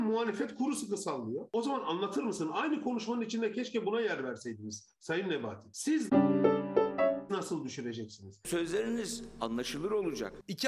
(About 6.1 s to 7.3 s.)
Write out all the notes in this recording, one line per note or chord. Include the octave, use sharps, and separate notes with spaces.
C#3 G3 D4 G4
A4
A4
C#5 E5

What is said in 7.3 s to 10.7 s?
nasıl düşüreceksiniz? Sözleriniz anlaşılır olacak. İki